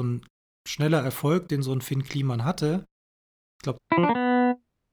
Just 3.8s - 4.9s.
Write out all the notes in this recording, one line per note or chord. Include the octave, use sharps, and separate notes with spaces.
E4
F3
D4
A#3
B3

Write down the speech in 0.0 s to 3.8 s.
ein schneller Erfolg, den so ein Finn Kliman hatte, glaube